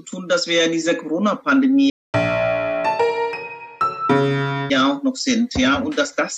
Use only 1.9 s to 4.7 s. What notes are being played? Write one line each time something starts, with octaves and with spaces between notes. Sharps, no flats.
A#1
A5
A#4
D#7
E6
C#3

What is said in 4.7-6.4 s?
ja auch noch sind, ja, und dass das